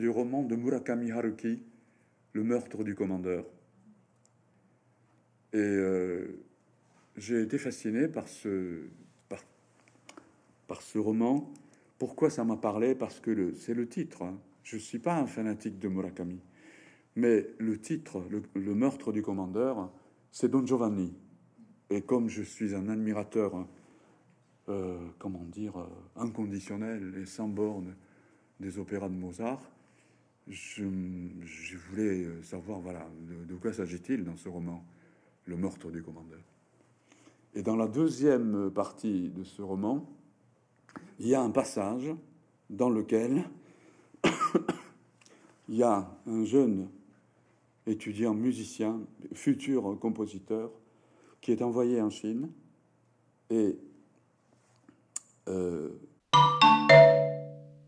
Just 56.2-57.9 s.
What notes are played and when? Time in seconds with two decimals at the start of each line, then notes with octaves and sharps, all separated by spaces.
56.33 D3 B5 D6
56.61 A3 D4 A5 C#6
56.89 D3 C#5 E5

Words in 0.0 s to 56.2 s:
du roman de Murakami Haruki, Le meurtre du commandeur. Et euh, j'ai été fasciné par ce, par, par ce roman pourquoi ça m'a parlé? Parce que c'est le titre. Hein. Je ne suis pas un fanatique de Murakami. Mais le titre, le, meurtre du commandeur, c'est Don Giovanni. Et comme je suis un admirateur, hein, euh, comment dire, euh, inconditionnel et sans borne des opéras de Mozart, je, voulais savoir, voilà, de quoi s'agit-il dans ce roman, Le meurtre du commandeur. Et dans la deuxième partie de ce roman, il y a un passage dans lequel il y a un jeune étudiant musicien, futur compositeur, qui est envoyé en Chine et euh,